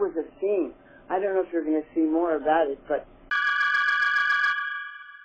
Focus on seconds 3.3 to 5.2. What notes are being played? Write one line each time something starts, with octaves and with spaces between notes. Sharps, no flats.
D6 F#6 G#6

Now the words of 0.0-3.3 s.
was a scene. I don't know if you're going to see more about it, but